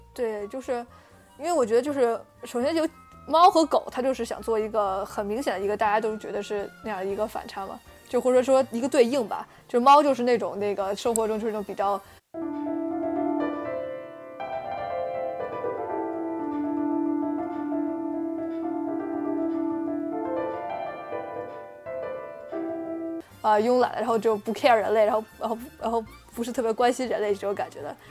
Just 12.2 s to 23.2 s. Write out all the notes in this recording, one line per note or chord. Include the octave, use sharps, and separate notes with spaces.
E4
D4
E4
D4 F4
E4
D4 F4
B4 D5
C5 E5
E5 G5
E5 G5
D5 F5
G5
D5 F5
C5 E5
C5 E5
B4 D5
B4 D5
G4 B4
F4 A4
E4 G4
E4
D4
D4
E4
D4
E4
D4
E4
D4 F4
D4
E4
D4
E4
E4
D4 F4
E4 G4
E4 G4
D4 F4
E4 G4
E4
D4
D4
E4
F4 A4
A4 C5
B4 D5
F5 A5
E5 G5
D5 F5
B4 D5
B4 D5
C5 E5
B4 D5
E4 G4
E4
E4